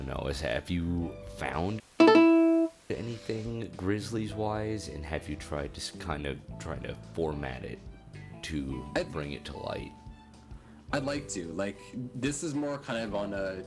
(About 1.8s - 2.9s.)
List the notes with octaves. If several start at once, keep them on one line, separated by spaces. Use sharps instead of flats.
E4
A4
E4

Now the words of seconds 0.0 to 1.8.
to know: is have you found